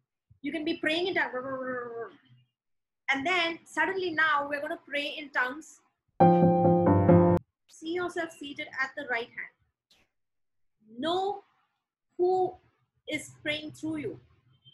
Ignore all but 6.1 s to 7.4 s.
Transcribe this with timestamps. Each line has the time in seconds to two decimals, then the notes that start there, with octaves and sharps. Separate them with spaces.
6.20 F3 G5
6.42 F3
6.64 F3
6.86 G2
7.08 F3